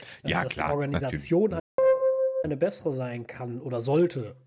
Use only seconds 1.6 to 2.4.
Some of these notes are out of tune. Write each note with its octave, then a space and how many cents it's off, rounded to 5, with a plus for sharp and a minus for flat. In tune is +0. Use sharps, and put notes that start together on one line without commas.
C5 +10